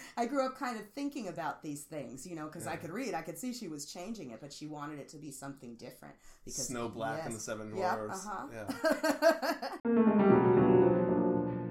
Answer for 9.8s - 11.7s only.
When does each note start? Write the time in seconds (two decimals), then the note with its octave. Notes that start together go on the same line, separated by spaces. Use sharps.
9.85 A#3
9.96 A3
10.07 G#3
10.19 G3
10.30 B2 F#3
10.56 F#3 G3 B3 D4 F4
10.82 F3 F#3
11.08 A#3 D4 F#4
11.34 B2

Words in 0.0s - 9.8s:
I grew up kind of thinking about these things, you know, because I could read, I could see she was changing it, but she wanted it to be something different. Because Snow Black and the Yes. Seven Yeah, Dwarfs. uh-huh. Yeah.